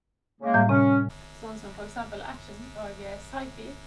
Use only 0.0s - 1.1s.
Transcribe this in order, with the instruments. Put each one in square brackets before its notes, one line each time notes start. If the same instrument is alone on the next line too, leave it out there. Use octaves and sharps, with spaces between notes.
[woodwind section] C#3 G#3 A#3
[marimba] A2 G3
[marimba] C3 [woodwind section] C#4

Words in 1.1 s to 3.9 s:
Sånn som f.eks. action og uh, sci-fi.